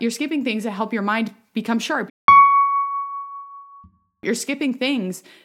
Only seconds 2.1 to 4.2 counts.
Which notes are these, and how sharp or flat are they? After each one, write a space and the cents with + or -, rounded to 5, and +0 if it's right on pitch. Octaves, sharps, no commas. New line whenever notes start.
C#6 +15